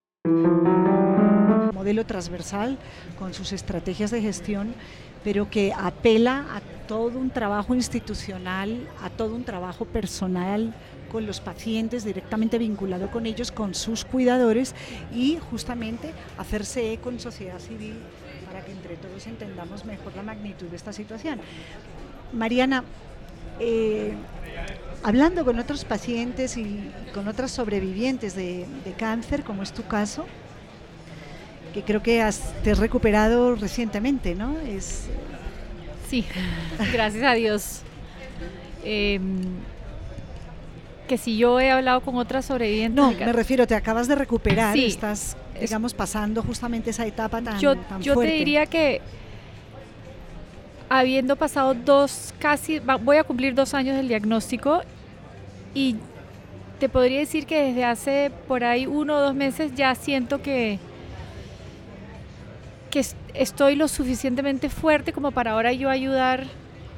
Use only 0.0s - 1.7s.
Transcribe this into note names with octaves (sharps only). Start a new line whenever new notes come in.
E3
F3
F#3
G3
G#3
A3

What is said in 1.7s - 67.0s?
modelo transversal con sus estrategias de gestión, pero que apela a todo un trabajo institucional, a todo un trabajo personal con los pacientes, directamente vinculado con ellos, con sus cuidadores y justamente hacerse eco en sociedad civil entre todos entendamos mejor la magnitud de esta situación. Mariana, eh, hablando con otros pacientes y con otras sobrevivientes de, cáncer, como es tu caso, que creo que has, te has recuperado recientemente, ¿no? Es... Sí, gracias a Dios. Eh, que si yo he hablado con otras sobrevivientes. No, me refiero, te acabas de recuperar, sí, estás, digamos, pasando justamente esa etapa tan, yo, tan yo fuerte. te diría que habiendo pasado dos, casi, voy a cumplir dos años del diagnóstico y te podría decir que desde hace por ahí uno o dos meses ya siento que, que estoy lo suficientemente fuerte como para ahora yo ayudar